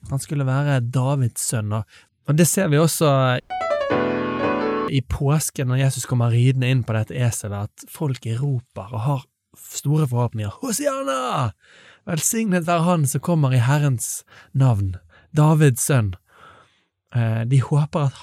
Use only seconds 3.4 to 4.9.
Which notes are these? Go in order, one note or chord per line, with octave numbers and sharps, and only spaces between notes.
F#5
E5
D5
C#5
E2 B2 A3 D4 B4
C#5
E2 B2 A3 D4 B4
A4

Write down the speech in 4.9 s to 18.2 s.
i påsken, når Jesus kommer ridende inn på dette eselet, at folk roper og har store forhåpninger. Hosiana! Velsignet være Han som kommer i Herrens navn. Davids sønn. De håper at